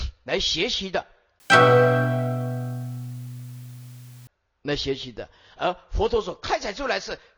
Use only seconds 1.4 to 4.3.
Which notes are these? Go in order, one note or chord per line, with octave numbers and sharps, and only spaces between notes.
B2 E5 G5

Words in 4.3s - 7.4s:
来学习的。而佛陀所开采出来是